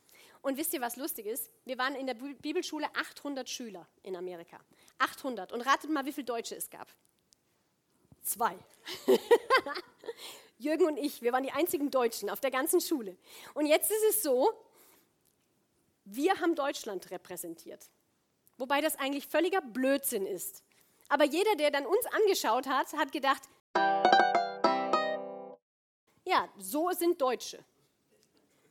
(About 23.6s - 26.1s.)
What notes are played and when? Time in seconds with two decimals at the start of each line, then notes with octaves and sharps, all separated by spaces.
23.75 E3 G3 G5
24.05 F#5
24.12 G5
24.19 F#5
24.35 F5
24.64 E3 G3 C4 E5
24.93 D#5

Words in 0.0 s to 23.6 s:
Und wisst ihr, was lustig ist? Wir waren in der Bibelschule 800 Schüler in Amerika. 800. Und ratet mal, wie viele Deutsche es gab. Zwei. Jürgen und ich, wir waren die einzigen Deutschen auf der ganzen Schule. Und jetzt ist es so, wir haben Deutschland repräsentiert. Wobei das eigentlich völliger Blödsinn ist. Aber jeder, der dann uns angeschaut hat, hat gedacht,